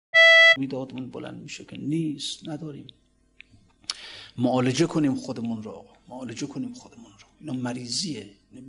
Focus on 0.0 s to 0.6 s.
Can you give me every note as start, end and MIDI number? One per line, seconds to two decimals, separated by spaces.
0.14 0.52 76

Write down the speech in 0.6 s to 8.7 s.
بیدادمون بلند میشه که نیست نداریم. معالجه کنیم خودمون رو معالجه کنیم خودمون اینا مریضیه اینا